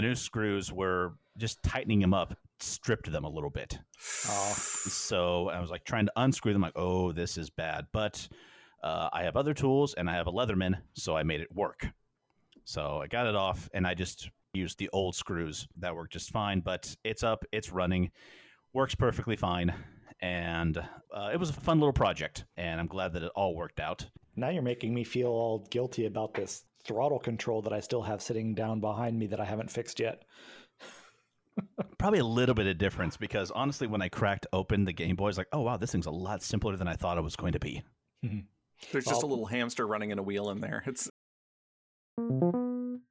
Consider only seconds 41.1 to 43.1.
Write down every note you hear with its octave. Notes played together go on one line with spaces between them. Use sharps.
A#3
C3
F3
B3